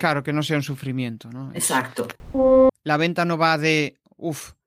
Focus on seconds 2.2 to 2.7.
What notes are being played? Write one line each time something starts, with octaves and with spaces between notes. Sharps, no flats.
C4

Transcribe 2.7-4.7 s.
La venta no va de, uff,